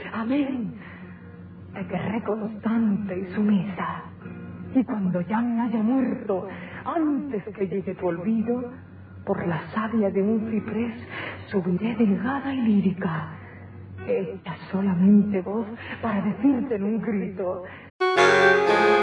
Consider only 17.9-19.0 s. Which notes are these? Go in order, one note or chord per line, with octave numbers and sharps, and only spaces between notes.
F#4
F#2 C#3 F#3 F4
G4
G4
G#4
A2 F3 G#3